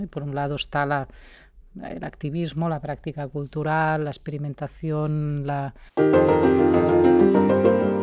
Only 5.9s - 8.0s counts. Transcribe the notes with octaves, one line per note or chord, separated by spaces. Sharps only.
D#3 G4
F2 C5
F2 A#4
C4 G4
D#3 F4
F2 D#4
F2 F4
C4 F4
G3 G4
G2 A#4
G2 C5
A#3 C5
G3